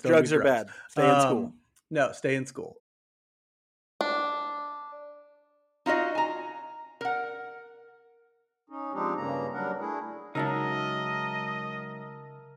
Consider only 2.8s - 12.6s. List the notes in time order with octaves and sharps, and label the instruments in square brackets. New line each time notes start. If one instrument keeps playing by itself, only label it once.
[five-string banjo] D4
[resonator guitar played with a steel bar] D#4 F4 F#4 D#5
G#5 A#5
A#4 F#5
[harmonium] C#4 D#4
F3 G#3 C4 D4 D#4 G4
G2 C#3 A#3 A#5
F#3 G3 D4 A#4 F#5
A3 D4 E4 G#4
[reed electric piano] C#3 [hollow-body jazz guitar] F#3 G#3 D#4 [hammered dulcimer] A#4 E5 A5 [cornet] D#5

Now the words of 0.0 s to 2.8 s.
Don't drugs are drugs. bad. Stay in school. Um, no, stay in school.